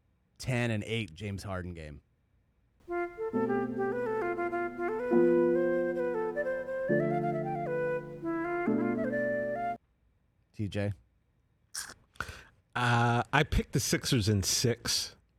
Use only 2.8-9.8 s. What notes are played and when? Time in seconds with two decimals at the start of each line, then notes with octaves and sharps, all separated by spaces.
2.88 F4
3.18 A4
3.32 B2 A3 C4 A4
3.48 G4
3.77 G4
3.92 B4
4.06 A4
4.22 F4
4.37 F4
4.51 F4
4.77 F4
4.89 A4
5.00 B4
5.11 F3 B3 F4
5.55 C5
5.95 C5
6.00 B4
6.14 A4
6.35 D5
6.45 C5
6.66 C5
6.88 D3 F3 A3 D4 D5
7.00 E5
7.11 F5
7.22 F5
7.33 E5
7.44 G5
7.55 F5
7.67 B4
8.22 E4
8.45 F4
8.67 B2 A3 D4 A4
8.77 E4
8.81 F4
8.96 E5
9.04 C5
9.11 D5
9.56 F5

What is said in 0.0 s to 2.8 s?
10, and 8 James Harden game.